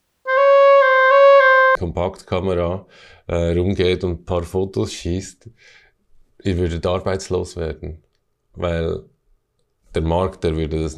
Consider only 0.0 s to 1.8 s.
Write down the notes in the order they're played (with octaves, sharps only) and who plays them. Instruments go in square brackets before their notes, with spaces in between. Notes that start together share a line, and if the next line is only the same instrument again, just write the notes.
[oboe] C5
C#5
C5
C#5
C5